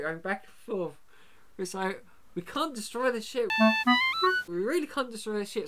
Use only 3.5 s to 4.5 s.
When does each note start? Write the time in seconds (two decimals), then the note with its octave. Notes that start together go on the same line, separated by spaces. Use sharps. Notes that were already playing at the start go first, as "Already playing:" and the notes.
Already playing: A5
3.60 A3
3.87 B3 B5
4.01 C6
4.13 E6
4.23 F#4
4.26 F#6